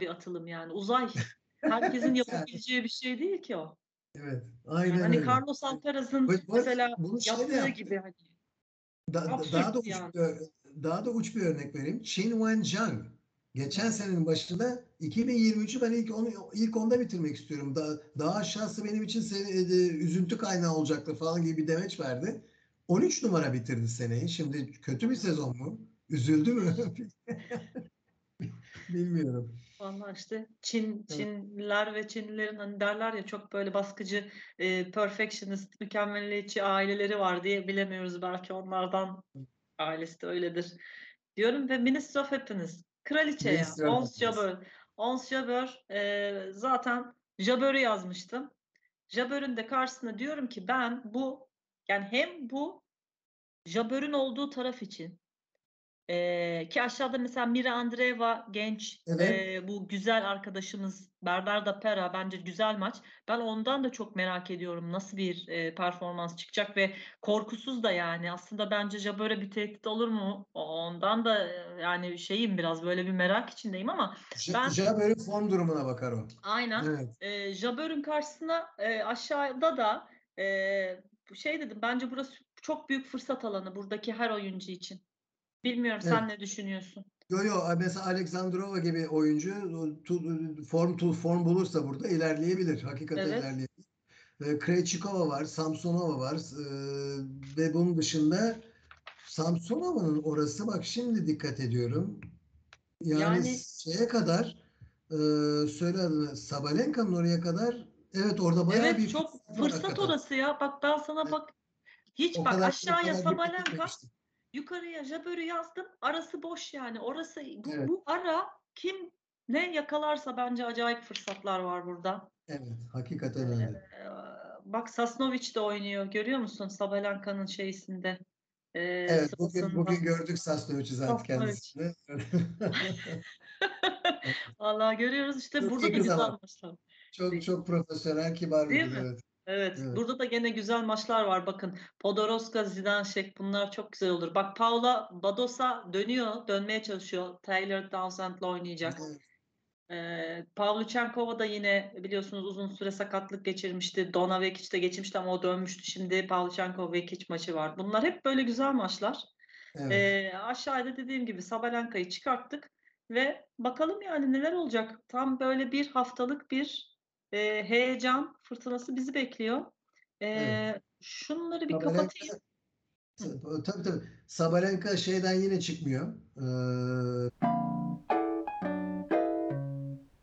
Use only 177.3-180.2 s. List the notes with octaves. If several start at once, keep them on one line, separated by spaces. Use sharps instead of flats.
F2 D3 A#3 F5 B5
E4 G#4 A4 D5 F#5 G#5
G#5
F#2 D4
E4 G4 A4 B4 D#5 F5
C#3